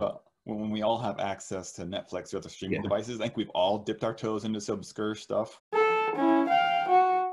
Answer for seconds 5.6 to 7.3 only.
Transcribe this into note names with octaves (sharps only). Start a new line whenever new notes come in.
A4
C#4 E4
F5 G5
F#4